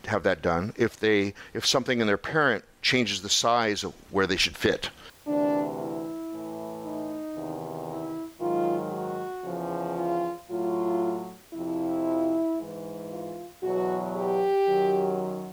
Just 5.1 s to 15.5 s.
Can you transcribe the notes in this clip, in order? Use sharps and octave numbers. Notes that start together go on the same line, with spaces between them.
D2 C3 E3 D4
E4
A2 E3
D#4
E2 C3 D#3
E4
G#2 D#3 F#3 F4
F#4
E2 C#3 F3
F4
A2 F#3 F4
F2 C3 F3 E4
G#2 E3
F4
E2 B2 F#3 F#4
G4
F#2 D#3 F#3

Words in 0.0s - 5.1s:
have that done if they if something in their parent changes the size of where they should fit,